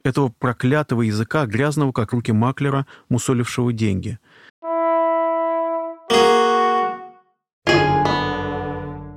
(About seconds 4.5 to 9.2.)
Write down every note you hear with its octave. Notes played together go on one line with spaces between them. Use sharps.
E4
A#3 F#4 G#4
G1 F#2 D3 F4 G#4 G#5 G#6 C7
B3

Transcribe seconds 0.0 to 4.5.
Этого проклятого языка, грязного, как руки маклера, мусолившего деньги.